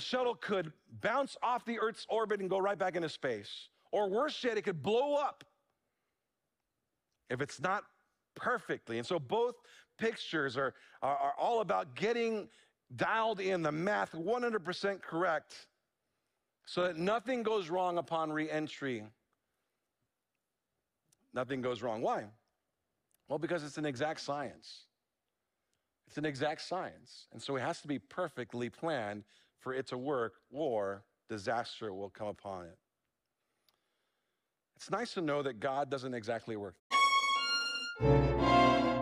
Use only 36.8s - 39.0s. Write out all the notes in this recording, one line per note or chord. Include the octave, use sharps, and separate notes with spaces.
C#6
F6
B1 A#2 C#3 C4 A4
B2 C#4 E4 C5 F5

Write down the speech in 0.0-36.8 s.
shuttle could bounce off the Earth's orbit and go right back into space. Or worse yet, it could blow up if it's not perfectly. And so both pictures are, are, are all about getting dialed in the math 100% correct so that nothing goes wrong upon reentry. Nothing goes wrong. Why? Well, because it's an exact science. It's an exact science. And so it has to be perfectly planned for it to work, or disaster will come upon it. It's nice to know that God doesn't exactly work